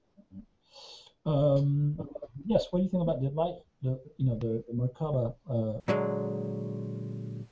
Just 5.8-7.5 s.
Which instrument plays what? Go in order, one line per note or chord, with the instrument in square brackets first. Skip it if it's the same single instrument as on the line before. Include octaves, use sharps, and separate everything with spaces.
[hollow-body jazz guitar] A#2 D3 F#3 G#3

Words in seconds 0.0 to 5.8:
right, right. Um, yes, what do you think about the light, the you know the, the Merkaba uh,